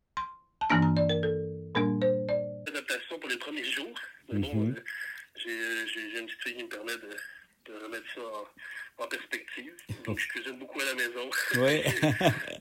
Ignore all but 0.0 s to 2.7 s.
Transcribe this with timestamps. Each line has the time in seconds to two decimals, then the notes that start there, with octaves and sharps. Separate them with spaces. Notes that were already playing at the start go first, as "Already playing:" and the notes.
0.17 C6
0.61 A5
0.70 G2 E3 A#3 D4 A#5
0.82 A#5
0.97 D5
1.09 A#4
1.23 A4
1.75 A#2 G3 A#3 D4 A#4
2.02 C5
2.29 D5